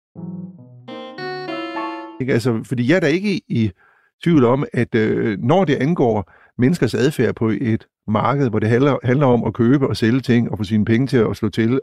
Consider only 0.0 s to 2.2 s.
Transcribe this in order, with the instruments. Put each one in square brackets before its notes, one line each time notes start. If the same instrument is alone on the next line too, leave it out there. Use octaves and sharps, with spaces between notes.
[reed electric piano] G#2 E3 F#3
B2
[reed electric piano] A#3 D#4 [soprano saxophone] C4
[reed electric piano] D3 C4 [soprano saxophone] F#4
[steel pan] E4 [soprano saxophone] F4 [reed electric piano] C#5 E6
[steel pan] E4 A5 C#6